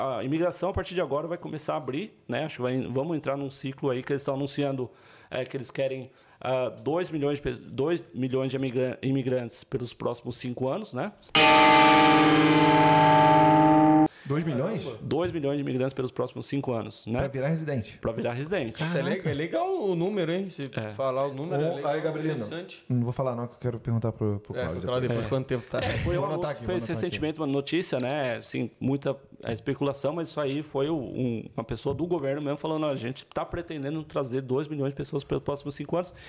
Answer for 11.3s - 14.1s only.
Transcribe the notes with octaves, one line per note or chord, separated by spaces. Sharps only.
D#3 D4